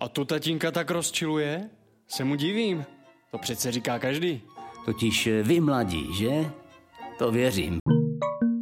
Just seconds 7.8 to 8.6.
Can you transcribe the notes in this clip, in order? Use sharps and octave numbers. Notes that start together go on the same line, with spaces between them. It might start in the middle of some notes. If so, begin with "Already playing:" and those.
C3 D#3 A#3 A#4
D5 B5 C#6
A#3